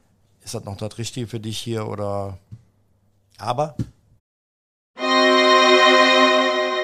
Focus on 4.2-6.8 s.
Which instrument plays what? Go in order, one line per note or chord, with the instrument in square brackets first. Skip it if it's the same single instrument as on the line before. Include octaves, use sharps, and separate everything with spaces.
[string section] C4 F#4 D#5 C6 A#6